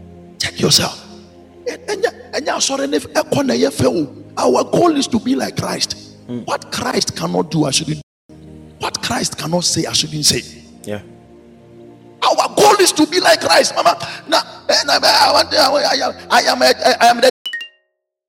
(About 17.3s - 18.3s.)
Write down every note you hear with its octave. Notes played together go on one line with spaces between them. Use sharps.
F#7
A#6
F7